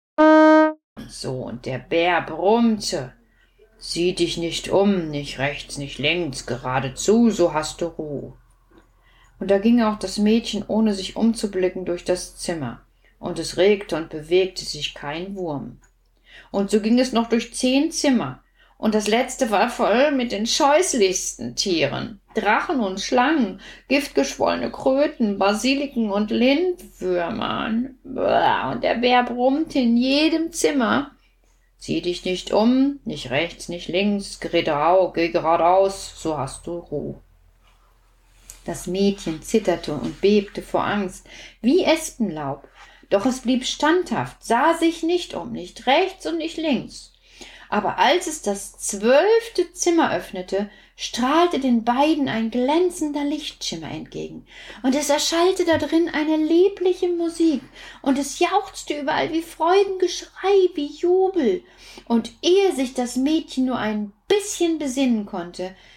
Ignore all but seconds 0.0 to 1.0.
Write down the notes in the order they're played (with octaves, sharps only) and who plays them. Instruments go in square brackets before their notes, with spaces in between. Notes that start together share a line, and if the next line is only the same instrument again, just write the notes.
[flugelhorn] D#4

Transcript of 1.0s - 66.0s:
und so, und der Bär brummte Sieh dich nicht um, nicht rechts, nicht links, geradezu, so hast du Ruhe. Und da ging auch das Mädchen, ohne sich umzublicken, durch das Zimmer, und es regte und bewegte sich kein Wurm. Und so ging es noch durch zehn Zimmer, Und das letzte war voll mit den scheußlichsten Tieren. Drachen und Schlangen, giftgeschwollene Kröten, Basiliken und Lindwürmern. Und der Bär brummte in jedem Zimmer. Sieh dich nicht um, nicht rechts, nicht links, geh geradeaus, so hast du Ruhe. Das Mädchen zitterte und bebte vor Angst, wie Espenlaub, doch es blieb standhaft, sah sich nicht um, nicht rechts und nicht links. Aber als es das zwölfte Zimmer öffnete, strahlte den beiden ein glänzender Lichtschimmer entgegen, und es erschallte da drin eine liebliche Musik, und es jauchzte überall wie Freudengeschrei, wie Jubel, und ehe sich das Mädchen nur ein bisschen besinnen konnte,